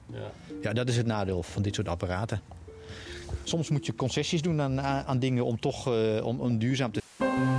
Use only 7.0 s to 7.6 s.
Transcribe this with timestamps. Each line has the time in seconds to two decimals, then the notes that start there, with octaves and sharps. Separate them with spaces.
7.21 C4 C5 C6
7.37 C3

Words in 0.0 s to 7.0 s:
Ja. ja, dat is het nadeel van dit soort apparaten. Soms moet je concessies doen aan, aan dingen om toch uh, om, om, duurzaam te